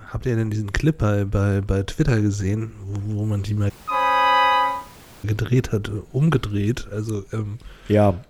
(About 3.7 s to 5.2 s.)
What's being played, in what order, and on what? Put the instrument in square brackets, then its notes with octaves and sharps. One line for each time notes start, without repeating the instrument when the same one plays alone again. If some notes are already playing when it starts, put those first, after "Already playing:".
[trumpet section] C#4 C5 G#5 B5 D#6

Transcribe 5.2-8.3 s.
gedreht hat, umgedreht? Also, ähm, Ja,